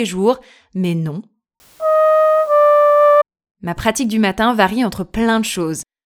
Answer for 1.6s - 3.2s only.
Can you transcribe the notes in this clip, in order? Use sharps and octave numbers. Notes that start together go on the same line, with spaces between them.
D#5
D5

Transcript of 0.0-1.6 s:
jours, mais non.